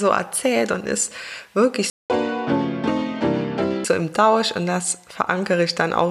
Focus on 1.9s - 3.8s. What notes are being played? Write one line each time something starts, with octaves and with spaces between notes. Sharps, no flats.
A#3 D4 F#4 B4
C#3 F3 A3 C#4
A3 C4 D#4
C3 E3 G3 A#3 D4
G3 C4 E4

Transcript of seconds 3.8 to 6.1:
so im Tausch und das verankere ich dann auch